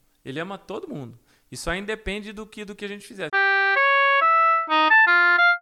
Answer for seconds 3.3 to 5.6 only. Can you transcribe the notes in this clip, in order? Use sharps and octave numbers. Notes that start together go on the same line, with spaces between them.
G4
C#5
E5
D#4
A5
F4
F5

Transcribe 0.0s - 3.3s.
Ele ama todo mundo. Isso aí depende do que, do que a gente fizer.